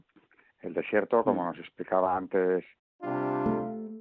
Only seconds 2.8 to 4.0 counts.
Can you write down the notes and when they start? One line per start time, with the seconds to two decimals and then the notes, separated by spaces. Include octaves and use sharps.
3.01 C3 G3 D4 F4
3.46 A3